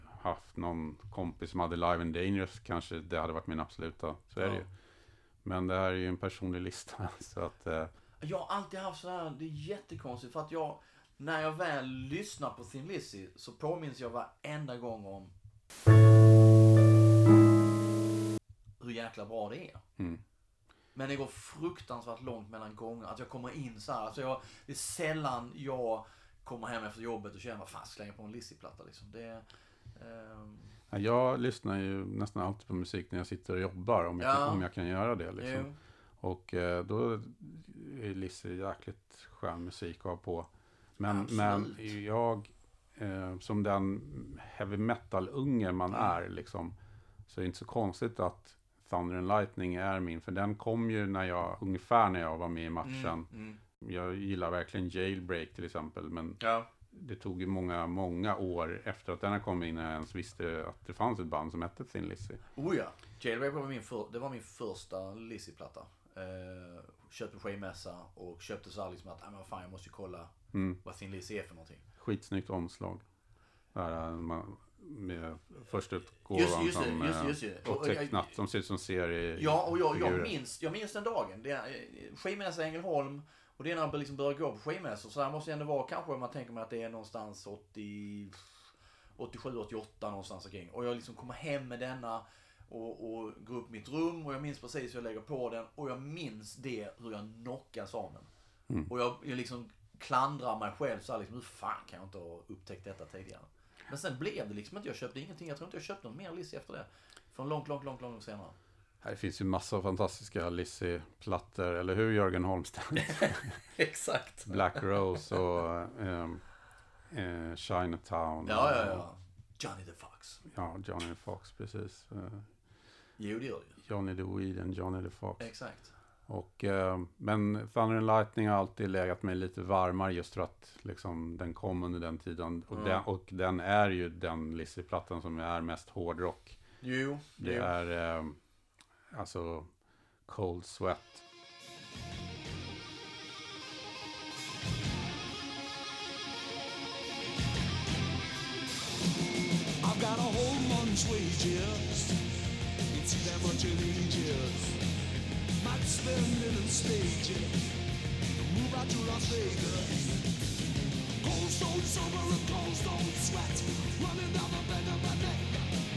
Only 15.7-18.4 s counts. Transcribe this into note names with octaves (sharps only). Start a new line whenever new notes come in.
A2 C#5 A6
D5
G#3 E4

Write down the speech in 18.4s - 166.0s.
hur jäkla bra det är. Mm. Men det går fruktansvärt långt mellan gånger. Att jag kommer in så här. Alltså jag, det är sällan jag kommer hem efter jobbet och känner, fan slänger på en Lizzy-platta liksom. Det, ja, jag lyssnar ju nästan alltid på musik när jag sitter och jobbar. Om jag, Ja. kan, om jag kan göra det. Liksom. jo. Och eh, då är Lizzy jäkligt skön musik att ha på. Men, Absolut. men jag, eh, som den heavy metal-unge man Mm. är, liksom, så är det inte så konstigt att Thunder and Lightning är min. För den kom ju när jag, ungefär när jag var med i matchen. Mm. Jag gillar verkligen Jailbreak till exempel. Men Ja. det tog ju många, många år efter att den har kommit innan jag ens visste att det fanns ett band som hette Thin Lizzy. Oh ja. Jailbreak var min, för, det var min första Lizzy-platta. Eh, köpte skivmässa och köpte så här liksom att, "Nej, men fan jag måste ju kolla Mm. vad Thin Lizzy är för någonting. Skitsnyggt omslag. Där, eh, man, med första Just- utgåvan just det, som, just- eh, just det. och tecknat. De ser ut som serie Ja, och jag, jag, minns, jag minns den dagen. Det är, eh, skivmässa i Ängelholm. Och det är när jag liksom börjar gå på skivmässor. Så här måste det ändå vara kanske om man tänker mig att det är någonstans 80, 87, 88 någonstans omkring. Och jag liksom kommer hem med denna och, och går upp i mitt rum och jag minns precis hur jag lägger på den. Och jag minns det hur jag knockas av den. Och jag, jag liksom klandrar mig själv så här liksom, hur fan kan jag inte ha upptäckt detta tidigare? Men sen blev det liksom inte, jag köpte ingenting. Jag tror inte jag köpte någon mer Lizzy efter det. Från långt, långt, långt, långt senare. Det finns ju massa fantastiska Lizzy-plattor, eller hur Jörgen Holmstedt? Exakt. Black Rose och ehm, eh, Chinatown. Ja, ja, ja. Johnny the Fox. Ja, Johnny Fox, precis. Eh, Jo, det gör det ju. Johnny the Weed and Johnny the Fox. Exakt. Och, eh, men Thunder and Lightning har alltid legat mig lite varmare just för att liksom, den kom under den tiden. Och, den, och den är ju den Lizzy-plattan som är mest hårdrock. Jo, Det jo. är eh, alltså Cold Sweat. I've got a whole month's wages. You see that much in ages. Might spend it in stages. Move out to Las Vegas. Cold stone sober and cold stone sweat. Running down the back of my neck.